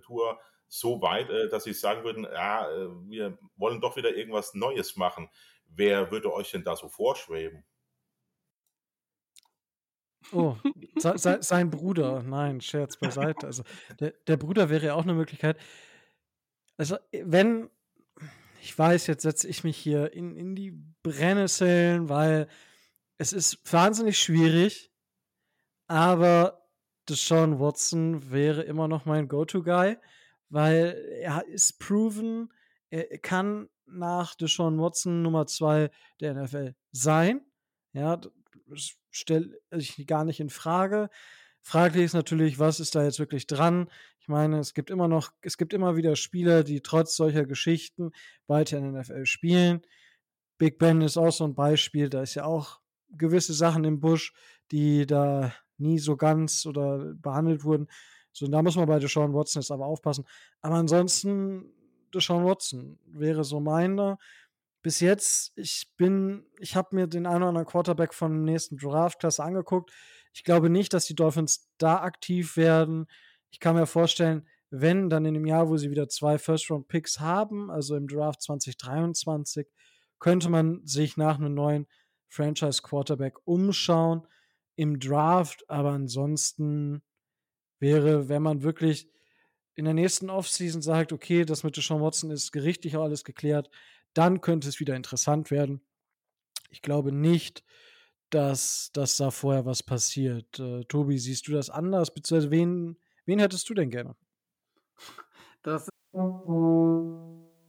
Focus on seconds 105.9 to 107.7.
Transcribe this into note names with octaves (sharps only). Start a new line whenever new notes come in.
F#3
E3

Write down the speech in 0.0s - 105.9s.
Tour so weit, äh, dass sie sagen würden, ja, äh, wir wollen doch wieder irgendwas Neues machen. Wer würde euch denn da so vorschweben? Oh, se, se, sein Bruder. Nein, Scherz beiseite. Also der, der Bruder wäre ja auch eine Möglichkeit. Also wenn, ich weiß, jetzt setze ich mich hier in, in die Brennnesseln, weil es ist wahnsinnig schwierig, aber Deshaun Watson wäre immer noch mein Go-To-Guy, weil er ist proven, er kann nach Deshaun Watson Nummer zwei der NFL sein. Ja, stelle ich gar nicht in Frage. Fraglich ist natürlich, was ist da jetzt wirklich dran? Ich meine, es gibt immer noch, es gibt immer wieder Spieler, die trotz solcher Geschichten weiter in der NFL spielen. Big Ben ist auch so ein Beispiel, da ist ja auch gewisse Sachen im Busch, die da nie so ganz oder behandelt wurden. So, da muss man bei Deshaun Watson jetzt aber aufpassen. Aber ansonsten, Deshaun Watson wäre so meiner. Bis jetzt, ich bin, ich habe mir den einen oder anderen Quarterback vom nächsten Draft-Klasse angeguckt. Ich glaube nicht, dass die Dolphins da aktiv werden. Ich kann mir vorstellen, wenn, dann in dem Jahr, wo sie wieder zwei First-Round-Picks haben, also im Draft 2023, könnte man sich nach einem neuen Franchise-Quarterback umschauen im Draft, aber ansonsten wäre, wenn man wirklich in der nächsten Offseason sagt, okay, das mit Deshaun Watson ist gerichtlich auch alles geklärt, dann könnte es wieder interessant werden. Ich glaube nicht, dass, dass da vorher was passiert. Äh, Tobi, siehst du das anders? Beziehungsweise wen, wen hättest du denn gerne? Das